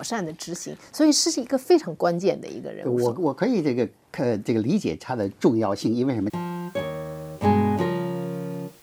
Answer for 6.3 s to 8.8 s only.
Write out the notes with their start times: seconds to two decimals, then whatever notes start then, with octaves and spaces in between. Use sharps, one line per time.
6.33 F3
6.75 D#2 C#3 C#5
7.41 G2 B2 G#3 G#4
7.77 C#3 F3 F4 A#4